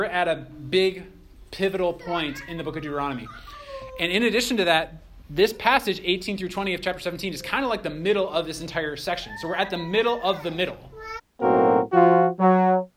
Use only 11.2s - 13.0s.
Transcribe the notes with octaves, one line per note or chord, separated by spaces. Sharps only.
B1 A2 A#3 C4 F#4 A#4
F3 F4 F#4
F#3